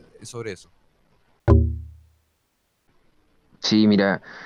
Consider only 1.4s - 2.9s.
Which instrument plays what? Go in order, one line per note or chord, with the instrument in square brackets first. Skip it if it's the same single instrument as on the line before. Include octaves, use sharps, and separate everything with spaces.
[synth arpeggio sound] D#2 A2